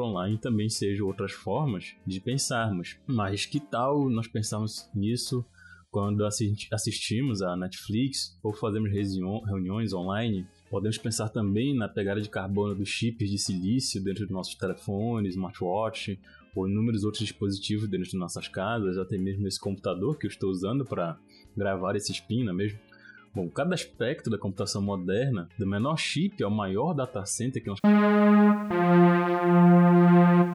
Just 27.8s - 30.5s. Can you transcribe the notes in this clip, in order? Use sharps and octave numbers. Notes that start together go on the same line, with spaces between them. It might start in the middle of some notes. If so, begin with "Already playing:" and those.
G#3
F3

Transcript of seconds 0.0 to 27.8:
online também sejam outras formas de pensarmos. Mas que tal nós pensarmos nisso quando assistimos a Netflix ou fazemos reuniões online? Podemos pensar também na pegada de carbono dos chips de silício dentro dos nossos telefones, smartwatch ou inúmeros outros dispositivos dentro de nossas casas, até mesmo esse computador que eu estou usando para gravar esse spin, não é mesmo? Bom, cada aspecto da computação moderna, do menor chip ao maior data center que nós